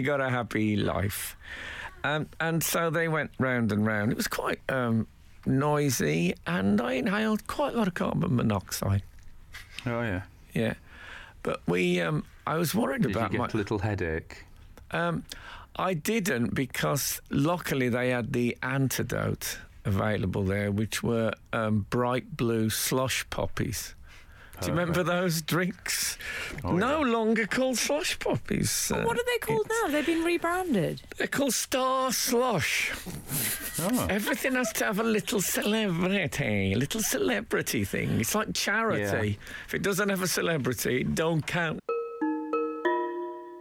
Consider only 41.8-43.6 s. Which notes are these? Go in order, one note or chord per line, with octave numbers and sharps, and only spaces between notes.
A#4
D#4
A#4
F4 D#5